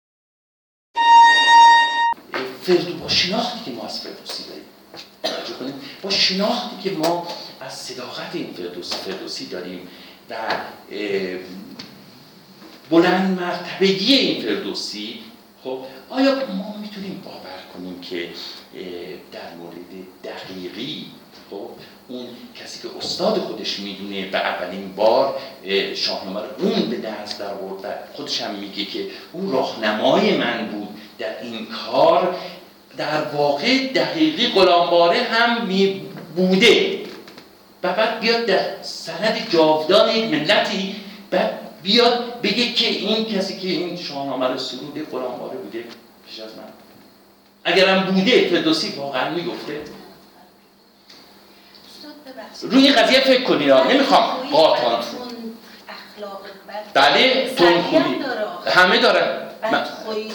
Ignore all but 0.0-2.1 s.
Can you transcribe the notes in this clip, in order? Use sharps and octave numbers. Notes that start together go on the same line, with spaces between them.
A#5